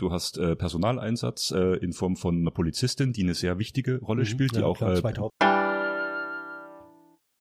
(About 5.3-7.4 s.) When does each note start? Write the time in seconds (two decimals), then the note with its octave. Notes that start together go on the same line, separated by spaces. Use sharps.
5.41 E3 G3 D4 G5 F6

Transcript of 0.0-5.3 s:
Du hast äh, Personaleinsatz äh, in Form von einer Polizistin, die eine sehr wichtige Rolle mhm, spielt, die ja, auch äh,